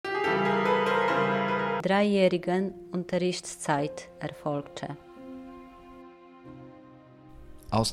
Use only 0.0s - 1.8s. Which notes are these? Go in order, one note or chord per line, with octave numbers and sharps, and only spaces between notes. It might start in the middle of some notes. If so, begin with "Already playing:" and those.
G4
G#4
C#3 E3 G3 G4 A4
G#4 A#4
A4 B4
A#4 C5
C#3 E3 G3 A#4 C5
B4
A#4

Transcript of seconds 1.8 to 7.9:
dreijährigen Unterrichtszeit erfolgte. Aus